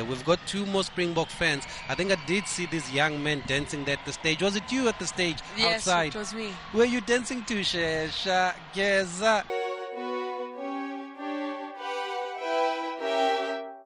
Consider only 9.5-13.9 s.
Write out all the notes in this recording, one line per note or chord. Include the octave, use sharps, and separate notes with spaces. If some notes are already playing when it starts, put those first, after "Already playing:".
Already playing: F#4 A#4 C#5 F#5
B3 F#4 B4
C#4 G4 C#5
D4 G4 C#5
G4 B4 F#5
E4 B4 E5 G5
C#4 G4 A#4 E5 G5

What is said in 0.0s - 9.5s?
We've got two more Springbok fans. I think I did see this young man dancing there at the stage. Was it you at the stage Yes, outside? it was me. Were you dancing to Shesha Geza?